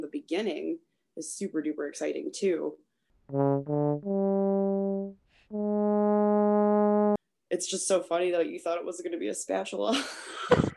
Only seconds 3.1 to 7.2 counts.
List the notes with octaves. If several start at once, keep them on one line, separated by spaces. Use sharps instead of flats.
C#3
D3
G3
G#3